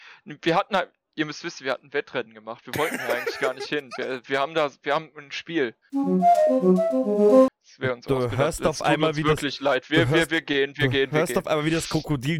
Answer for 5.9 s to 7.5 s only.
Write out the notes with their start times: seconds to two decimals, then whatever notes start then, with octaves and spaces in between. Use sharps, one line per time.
5.93 C#4
6.05 F#3
6.21 F5
6.36 D#5
6.48 C4
6.61 F#3
6.77 E5
6.92 C4
7.05 G#3
7.16 G#3
7.30 C4